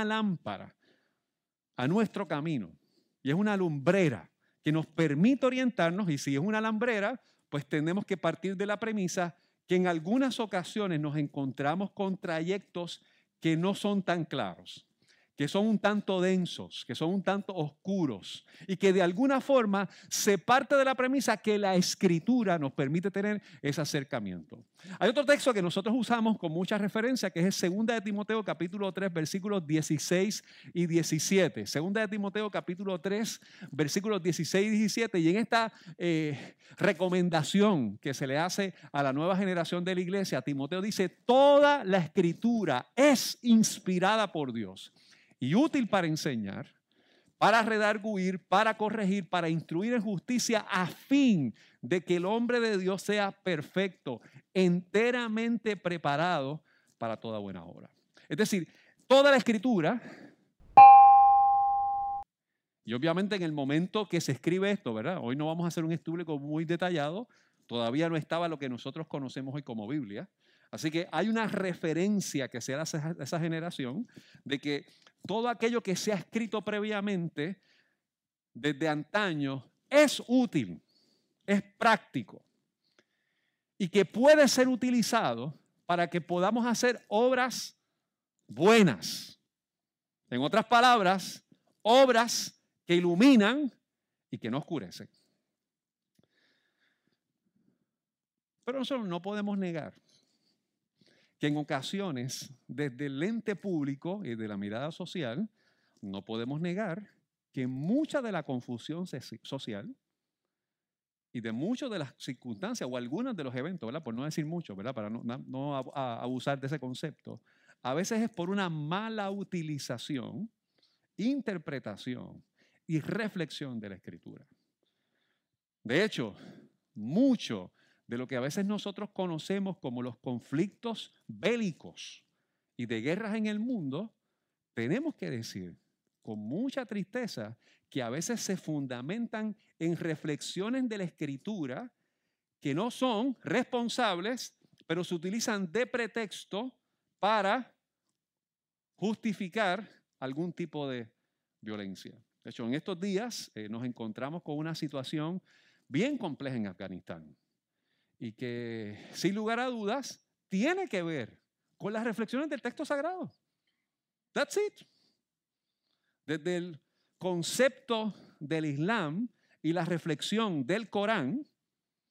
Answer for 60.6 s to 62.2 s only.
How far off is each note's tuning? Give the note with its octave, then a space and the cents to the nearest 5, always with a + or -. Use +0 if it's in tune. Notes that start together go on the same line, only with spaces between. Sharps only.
G5 +40 C6 +20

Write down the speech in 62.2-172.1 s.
y obviamente en el momento que se escribe esto, ¿verdad? Hoy no vamos a hacer un estudio muy detallado, todavía no estaba lo que nosotros conocemos hoy como Biblia. Así que hay una referencia que se hace a esa generación de que todo aquello que se ha escrito previamente desde antaño es útil, es práctico y que puede ser utilizado para que podamos hacer obras buenas. En otras palabras, obras que iluminan y que no oscurecen. Pero nosotros no podemos negar que en ocasiones, desde el ente público y de la mirada social, no podemos negar que mucha de la confusión social y de muchas de las circunstancias o algunos de los eventos, ¿verdad? por no decir mucho, ¿verdad? para no, no abusar de ese concepto, a veces es por una mala utilización, interpretación y reflexión de la escritura. De hecho, mucho de lo que a veces nosotros conocemos como los conflictos bélicos y de guerras en el mundo, tenemos que decir con mucha tristeza que a veces se fundamentan en reflexiones de la escritura que no son responsables, pero se utilizan de pretexto para justificar algún tipo de violencia. De hecho, en estos días eh, nos encontramos con una situación bien compleja en Afganistán y que sin lugar a dudas tiene que ver con las reflexiones del texto sagrado. That's it. Desde el concepto del Islam y la reflexión del Corán,